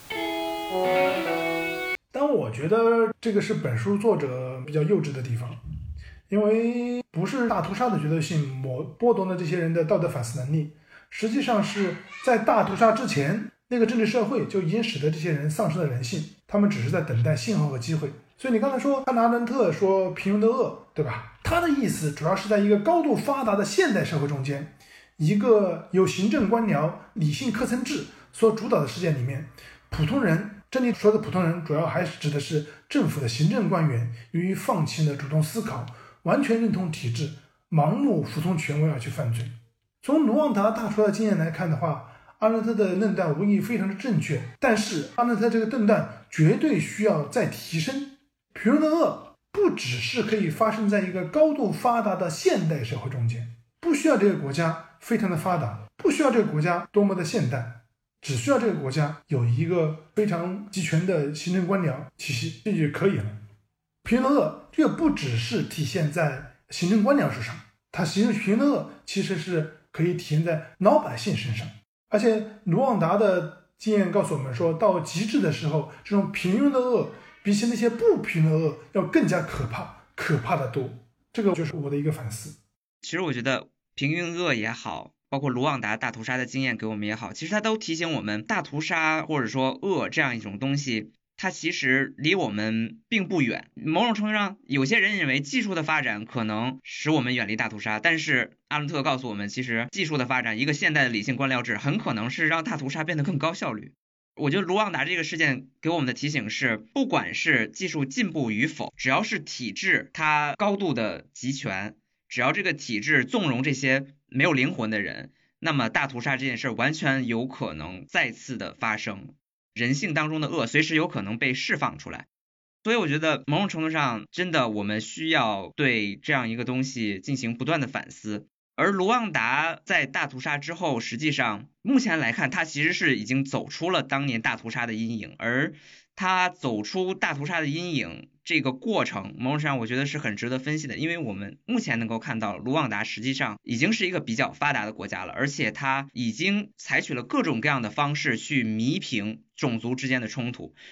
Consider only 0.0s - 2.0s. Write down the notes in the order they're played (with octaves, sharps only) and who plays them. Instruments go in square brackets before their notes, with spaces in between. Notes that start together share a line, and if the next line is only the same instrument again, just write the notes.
[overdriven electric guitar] A4
[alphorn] E4 [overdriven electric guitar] G#4
[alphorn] F#3
[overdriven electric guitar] B3
C#4
D4
E4
[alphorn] E3 [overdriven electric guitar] F#4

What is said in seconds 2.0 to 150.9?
但我觉得这个是本书作者比较幼稚的地方。因为不是大屠杀的绝对性抹剥夺了这些人的道德反思能力，实际上是在大屠杀之前，那个政治社会就已经使得这些人丧失了人性，他们只是在等待信号和机会。所以你刚才说汉娜·阿伦特说平庸的恶，对吧？他的意思主要是在一个高度发达的现代社会中间，一个由行政官僚、理性科层制所主导的世界里面，普通人。这里说的普通人，主要还是指的是政府的行政官员，由于放弃了主动思考。完全认同体制，盲目服从权威而去犯罪。从卢旺达大屠杀的经验来看的话，阿伦特的论断无疑非常的正确，但是阿伦特这个论断绝对需要再提升。平庸的恶不只是可以发生在一个高度发达的现代社会中间，不需要这个国家非常的发达，不需要这个国家多么的现代。只需要这个国家有一个非常集权的行政官僚体系，这就可以了。平衡恶这个不只是体现在行政官僚身上，它行政平衡恶其实是可以体现在老百姓身上。而且卢旺达的经验告诉我们，说到极致的时候，这种平庸的恶比起那些不平的恶要更加可怕，可怕的多。这个就是我的一个反思。其实我觉得平庸恶也好。包括卢旺达大屠杀的经验给我们也好，其实它都提醒我们，大屠杀或者说恶这样一种东西，它其实离我们并不远。某种程度上，有些人认为技术的发展可能使我们远离大屠杀，但是阿伦特告诉我们，其实技术的发展，一个现代的理性官僚制，很可能是让大屠杀变得更高效率。我觉得卢旺达这个事件给我们的提醒是，不管是技术进步与否，只要是体制它高度的集权。只要这个体制纵容这些没有灵魂的人，那么大屠杀这件事完全有可能再次的发生。人性当中的恶随时有可能被释放出来，所以我觉得某种程度上，真的我们需要对这样一个东西进行不断的反思。而卢旺达在大屠杀之后，实际上目前来看，它其实是已经走出了当年大屠杀的阴影，而他走出大屠杀的阴影这个过程，某种上我觉得是很值得分析的，因为我们目前能够看到，卢旺达实际上已经是一个比较发达的国家了，而且他已经采取了各种各样的方式去弥平种族之间的冲突，